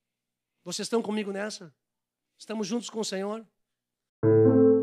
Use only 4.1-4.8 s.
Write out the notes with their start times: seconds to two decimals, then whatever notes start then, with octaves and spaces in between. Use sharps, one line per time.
4.23 A2
4.45 A3 C4